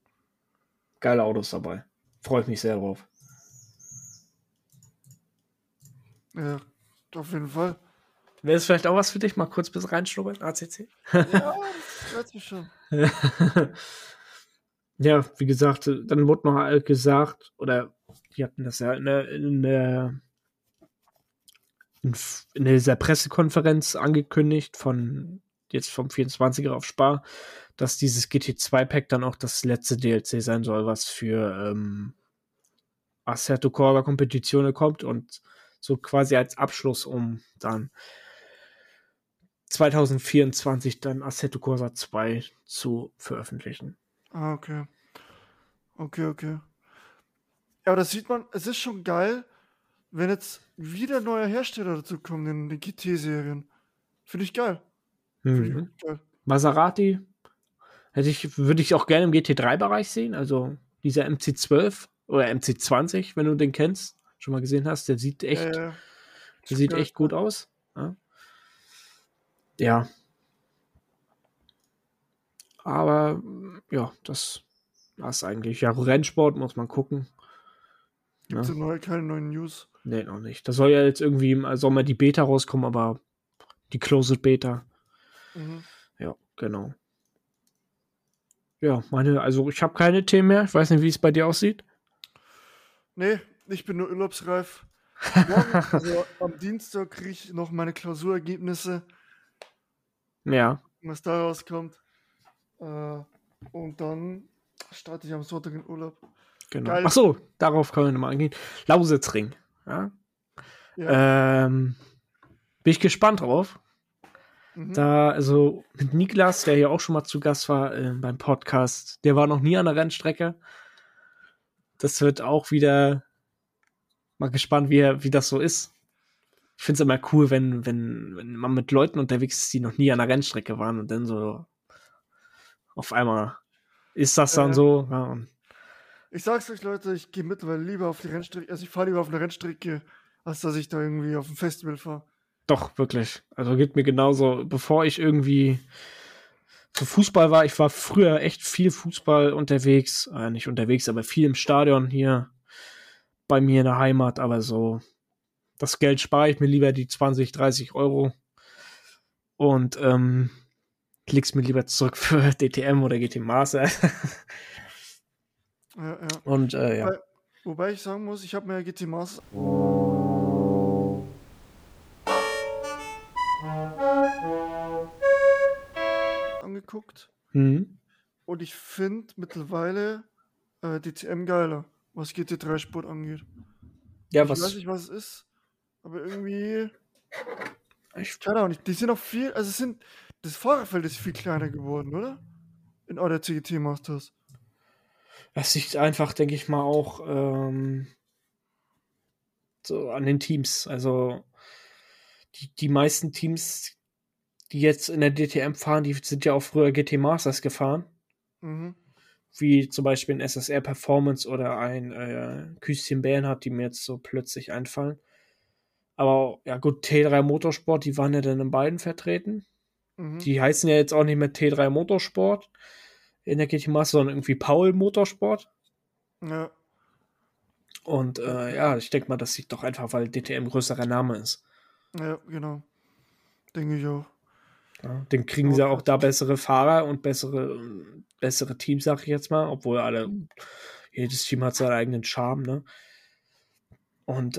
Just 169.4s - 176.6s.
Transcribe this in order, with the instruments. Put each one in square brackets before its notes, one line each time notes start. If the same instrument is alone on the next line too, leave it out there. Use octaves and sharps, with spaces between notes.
[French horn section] G2 C#3
[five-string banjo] A4 C#5 D5 [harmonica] A#4
[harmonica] D4
A4
[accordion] B5
D#3
C#4
G#5
E3
C#5
[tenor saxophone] E4 [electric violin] C#5 E5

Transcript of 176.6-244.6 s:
angeguckt Mhm. Und ich finde mittlerweile äh, DTM geiler, was GT3 Sport angeht. Ja, Ich weiß was? nicht, was es ist, aber irgendwie, Ich, keine Ahnung, die sind noch viel, also sind, das Fahrerfeld ist viel kleiner geworden, oder? In der GT Masters. Das liegt einfach, denke ich mal, auch ähm, so an den Teams. Also die, die meisten Teams, die jetzt in der DTM fahren, die sind ja auch früher GT Masters gefahren. Mhm. Wie zum Beispiel ein SSR Performance oder ein äh, Küstchen Bernhard, die mir jetzt so plötzlich einfallen. Aber ja gut, T3 Motorsport, die waren ja dann in beiden vertreten. Mhm. Die heißen ja jetzt auch nicht mehr T3 Motorsport in der GT Master, sondern irgendwie Paul Motorsport. Ja, Und äh, ja, ich denke mal, das liegt doch einfach, weil DTM größerer Name ist. ja, genau. Denke ich auch. Ja, den kriegen sie auch da bessere Fahrer und bessere, bessere Teams, sag ich jetzt mal, obwohl alle, jedes Team hat seinen eigenen Charme, ne? Und